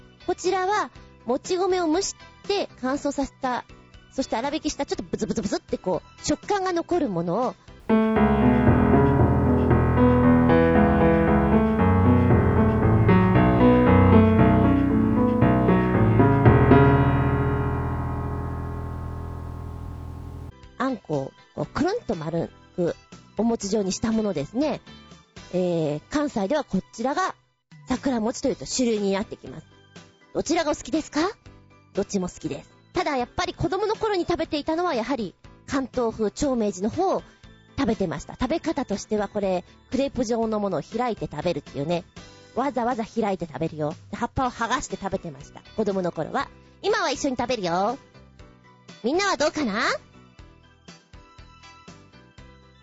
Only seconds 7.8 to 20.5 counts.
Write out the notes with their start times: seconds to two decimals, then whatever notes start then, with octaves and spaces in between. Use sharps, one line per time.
7.89 A3
8.16 C#2
8.41 B2
8.67 E1
8.93 C#3
9.19 E1
9.46 B2
9.71 E1
9.97 B3
10.23 E2
10.49 E3
10.75 C#2
11.01 E3
11.27 C#2
11.52 A3
11.79 F#2
12.05 B2
12.30 E1
12.56 A3
12.82 A1
13.08 F#3
13.35 B1
13.60 B3
13.86 F#2
14.12 A3
14.39 B1
14.64 C#4
14.90 A2
15.16 B3
15.41 B1
15.68 F#3
15.94 A1
16.19 C#3
16.45 E1
16.71 C#3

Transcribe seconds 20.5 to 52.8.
あんこをこうくるんと丸く、お餅状にしたものですね。えー、関西ではこちらが桜餅というと主流になってきます。どちらがお好きですか？どっちも好きです。ただやっぱり子供の頃に食べていたのはやはり関東風長明寺の方を食べてました。食べ方としてはこれ、クレープ状のものを開いて食べるっていうね。わざわざ開いて食べるよ。葉っぱを剥がして食べてました。子供の頃は。今は一緒に食べるよ。みんなはどうかな？